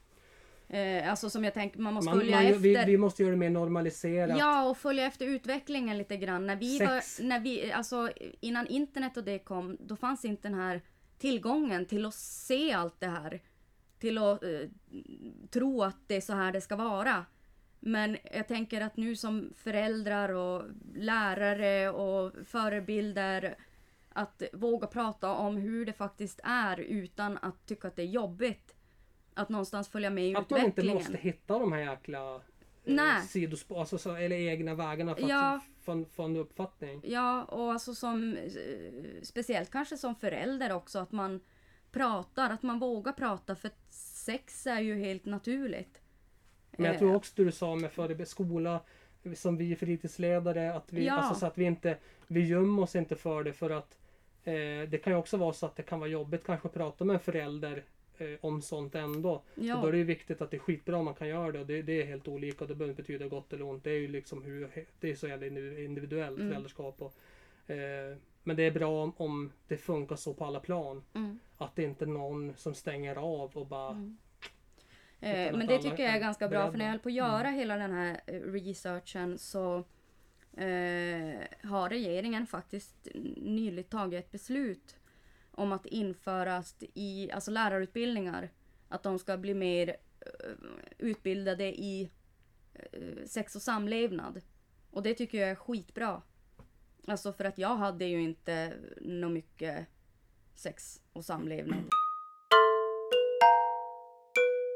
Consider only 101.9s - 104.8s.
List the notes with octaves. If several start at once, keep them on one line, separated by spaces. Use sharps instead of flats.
D#6
A4 E5 C6 D6 F6 A6
B4 F7
F5 G#5 A#5 G6
B4 D7